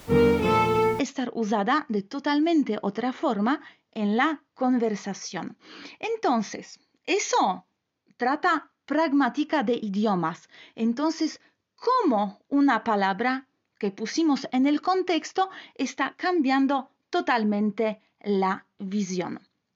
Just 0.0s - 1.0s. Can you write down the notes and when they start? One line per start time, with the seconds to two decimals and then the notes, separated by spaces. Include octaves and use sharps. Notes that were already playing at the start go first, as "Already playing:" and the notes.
0.09 E2 D3 G3 A#4
0.41 A#2 F3 A3 A4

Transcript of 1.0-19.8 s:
estar usada de totalmente otra forma en la conversación. Entonces, eso trata pragmática de idiomas. Entonces, cómo una palabra que pusimos en el contexto está cambiando totalmente la visión.